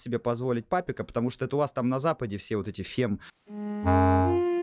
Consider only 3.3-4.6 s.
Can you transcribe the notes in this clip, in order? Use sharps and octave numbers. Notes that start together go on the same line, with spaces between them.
G#3
F#2
F4